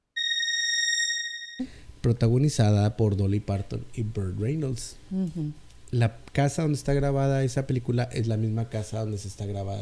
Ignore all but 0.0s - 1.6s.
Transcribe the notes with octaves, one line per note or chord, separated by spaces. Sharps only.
A#6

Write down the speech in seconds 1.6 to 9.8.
protagonizada por Dolly Parton y Burt Reynolds. La casa donde está grabada esa película es la misma casa donde se está grabada